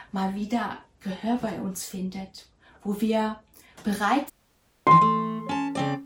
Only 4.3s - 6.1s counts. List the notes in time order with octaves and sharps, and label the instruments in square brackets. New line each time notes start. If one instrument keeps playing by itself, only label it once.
[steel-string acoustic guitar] D#3 E3 [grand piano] C6
[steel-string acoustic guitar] A3
C#4 A5
C#3 C4 D5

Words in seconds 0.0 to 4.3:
mal wieder Gehör bei uns findet, wo wir bereit